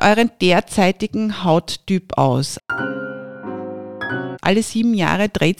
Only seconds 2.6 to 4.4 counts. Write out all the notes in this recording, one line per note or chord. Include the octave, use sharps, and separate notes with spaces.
F6
C#3 G#3 C4 F#6
G#2 F#3 C4
G#6
C3 F#3 C#4 F#6